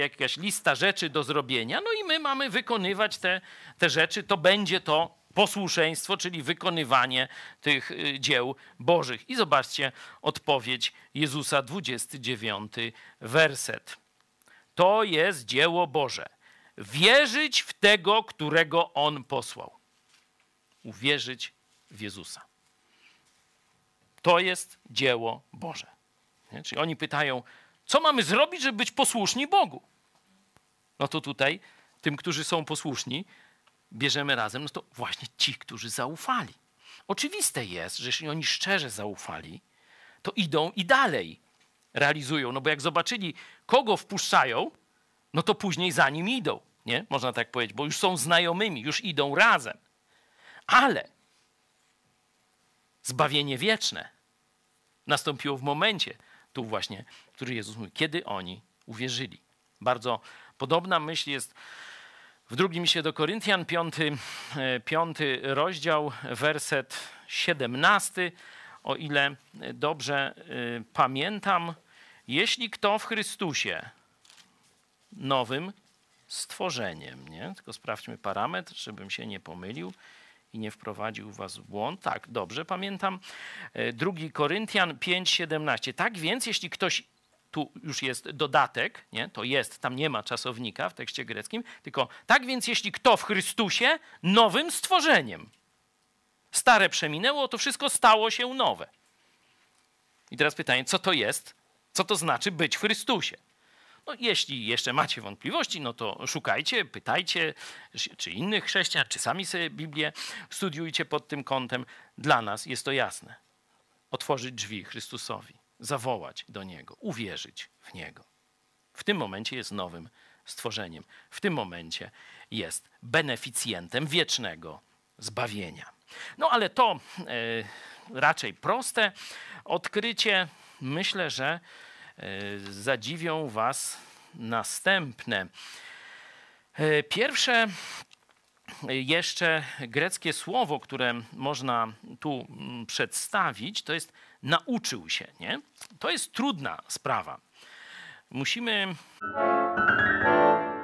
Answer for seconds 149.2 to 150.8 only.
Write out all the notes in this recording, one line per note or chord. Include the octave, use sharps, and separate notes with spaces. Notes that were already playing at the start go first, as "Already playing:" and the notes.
Already playing: E6 F#6
F3 A3 C#4
E6 F#6
F6 G6
F#6 G#6
A#6
G6 A6
A2 E3 A3 D4 F4 G#6 A#6